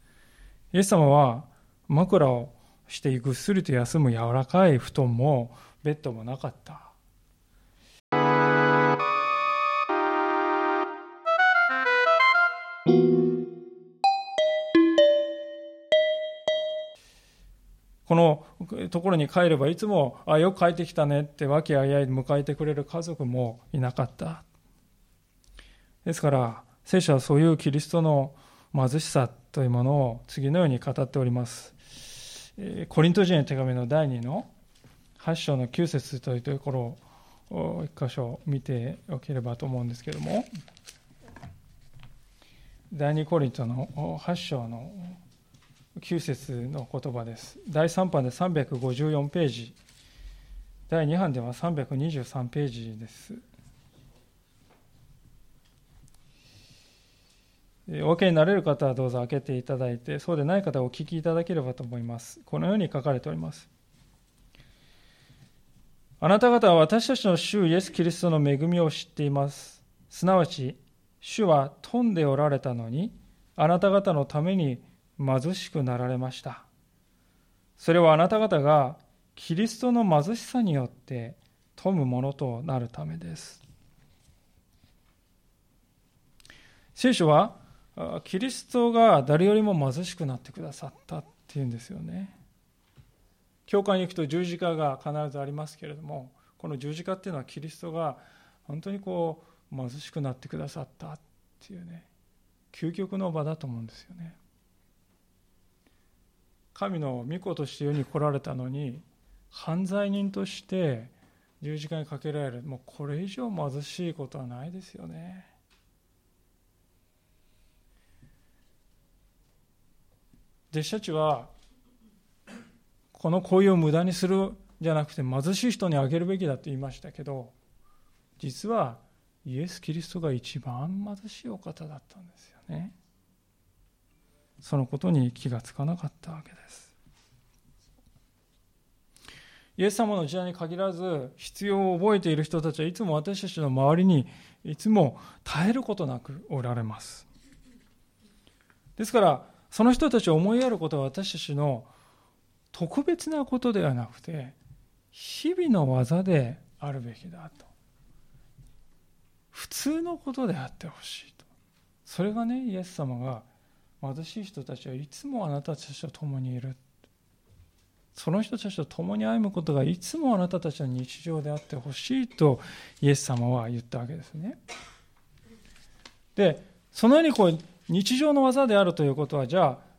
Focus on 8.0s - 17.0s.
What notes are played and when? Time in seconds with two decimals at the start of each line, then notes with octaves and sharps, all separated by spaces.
8.12 D3 B3 E4 G#4 B4 F#5
8.99 D5 C#6 D#6
9.89 D#4 F4 G4
11.26 E5
11.39 F#5
11.55 F5
11.70 C4
11.85 B4
12.06 E5
12.20 C6
12.35 F5
12.86 E3 A#3 B3 F4 F#4
14.04 G5
14.38 D#5
14.75 E4
14.98 D5
15.92 D#5
16.48 D#5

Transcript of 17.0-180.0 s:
このところに帰ればいつも、あ、よく帰ってきたねって和気あいあい迎えてくれる家族もいなかった。ですから、聖書はそういうキリストの貧しさというものを次のように語っております。コリント人の手紙の第2の 8章の9節というところ を一箇所見ておければと思うんですけれども、第2コリントの 8章の 9節の言葉です。第3版で354ページ、第2版では323ページです。お分けになれる方はどうぞ開けていただいて、そうでない方はお聞きいただければと思います。このように書かれております。あなた方は私たちの主イエス・キリストの恵みを知っています。すなわち、主は富んでおられたのに、あなた方のために貧しくなられました。それはあなた方がキリストの貧しさによって富むものとなるためです。聖書はキリストが誰よりも貧しくなってくださったっていうんですよね。教会に行くと十字架が必ずありますけれども、この十字架っていうのはキリストが本当にこう貧しくなってくださったっていうね、究極の場だと思うんですよね。神の御子として世に来られたのに犯罪人として十字架にかけられるもうこれ以上貧しいことはないですよね弟子たちはこの行為を無駄にするじゃなくて貧しい人にあげるべきだと言いましたけど実はイエス・キリストが一番貧しいお方だったんですよね。そのことに気がつかなかったわけです。イエス様の時代に限らず必要を覚えている人たちはいつも私たちの周りにいつも絶えることなくおられます。ですからその人たちを思いやることは私たちの特別なことではなくて日々の技であるべきだと普通のことであってほしいとそれがねイエス様が貧しい人たちはいつもあなたたちと共にいる。その人たちと共に歩むことがいつもあなたたちの日常であってほしいとイエス様は言ったわけですね。でそのようにこう日常の技であるということはじゃあ